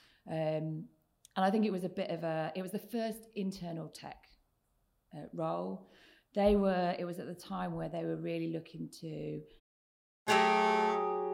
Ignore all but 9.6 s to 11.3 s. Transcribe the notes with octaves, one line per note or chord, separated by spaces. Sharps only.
F#3 A3 G4 G#4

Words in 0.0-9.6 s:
Um, and I think it was a bit of a it was the first internal tech uh, role they were it was at the time where they were really looking to